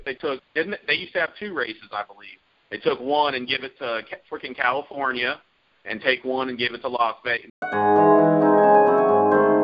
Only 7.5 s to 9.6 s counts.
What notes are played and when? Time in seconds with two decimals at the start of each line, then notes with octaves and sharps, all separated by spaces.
7.62 F#5
7.72 G#2 G#5
7.96 E3 G#3
8.18 E3
8.40 C4 D#4
8.58 G#5
8.63 C#3 A5
8.74 G#5
8.86 F#3 C4 E4
8.98 G#5
9.09 G#2
9.31 D#3 A3 C5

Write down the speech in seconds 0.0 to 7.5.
they took didn't they used to have two races, I believe. They took one and give it to freaking California and take one and give it to Las Vegas.